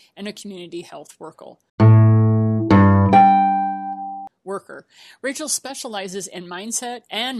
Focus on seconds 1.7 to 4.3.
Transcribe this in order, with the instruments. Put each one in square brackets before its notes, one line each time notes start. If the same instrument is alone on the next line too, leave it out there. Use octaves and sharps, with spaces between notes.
[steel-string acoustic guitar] A2
G2
G5